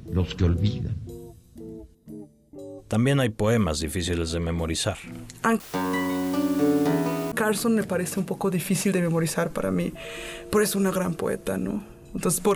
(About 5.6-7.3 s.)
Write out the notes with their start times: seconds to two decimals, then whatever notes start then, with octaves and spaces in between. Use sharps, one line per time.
5.74 F#2
5.93 B5
6.09 F#5
6.33 D4
6.59 D3
6.85 E2
7.06 B3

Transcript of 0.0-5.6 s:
los que olvidan. También hay poemas difíciles de memorizar. Anne